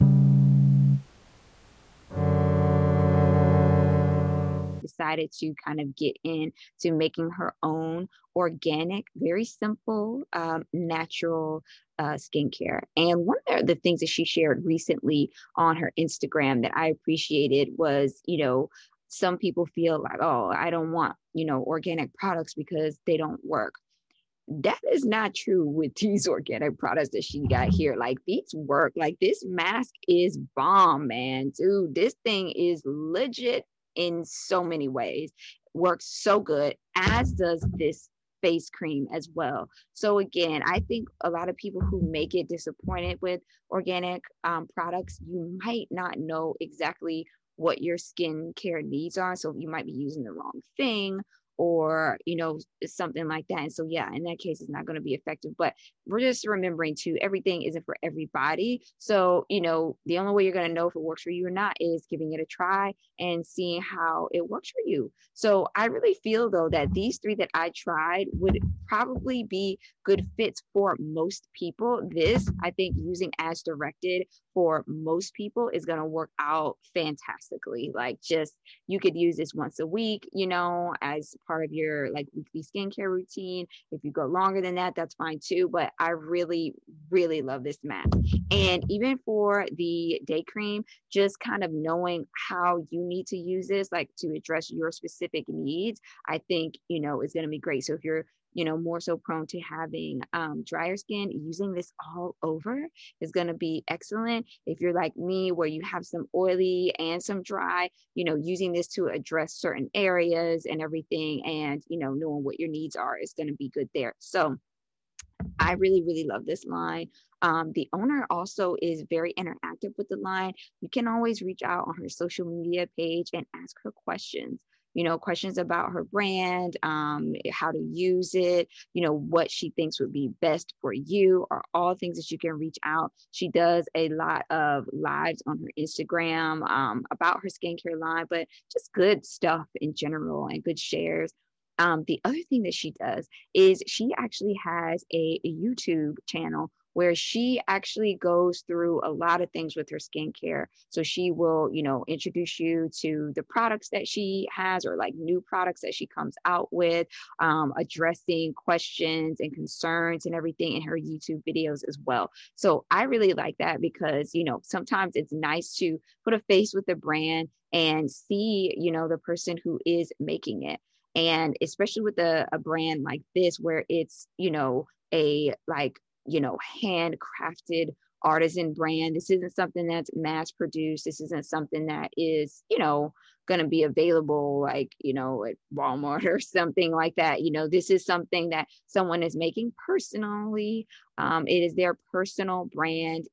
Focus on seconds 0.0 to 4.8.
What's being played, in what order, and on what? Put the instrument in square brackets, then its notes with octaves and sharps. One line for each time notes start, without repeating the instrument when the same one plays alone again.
[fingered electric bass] C#3 G3
[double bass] F#2 D3